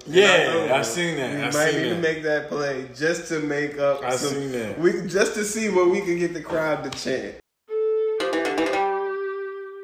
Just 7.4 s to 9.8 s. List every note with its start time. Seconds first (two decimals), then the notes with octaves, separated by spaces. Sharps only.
7.68 A4
8.20 F3 G4
8.33 E3
8.45 D3
8.58 E3
8.66 F3
8.73 G3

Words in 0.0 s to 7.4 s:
Yeah, in October. I seen that. We I might to that. make that play just to make up. I some, seen that. We just to see what we can get the crowd to chant.